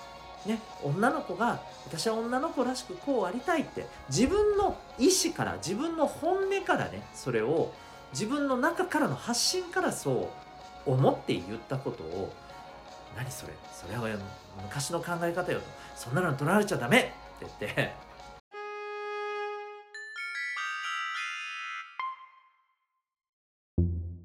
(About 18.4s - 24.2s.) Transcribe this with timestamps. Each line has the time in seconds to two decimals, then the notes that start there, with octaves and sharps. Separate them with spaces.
18.53 G#4
19.94 A6
20.16 F6 C#7 D7
20.35 G#6 B6 C#7
20.56 D6 D#6 F6 G6 F7
20.83 E6 F6 D7 F7 F#7
21.14 F6 F#6 A6 C7 D#7
21.99 C6
23.78 F2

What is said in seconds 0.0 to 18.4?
ね、女の子が私は女の子らしくこうありたいって自分の意思から自分の本音からねそれを自分の中からの発信からそう思って言ったことを何それそれは昔の考え方よとそんなの取られちゃダメって言って